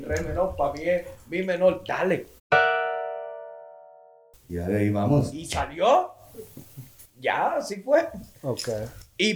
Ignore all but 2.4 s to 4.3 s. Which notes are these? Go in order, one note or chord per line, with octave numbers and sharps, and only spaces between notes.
A#4 D5 E5 F#5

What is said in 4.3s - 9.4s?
Y ahí vamos. Y salió. Ya, así fue. Y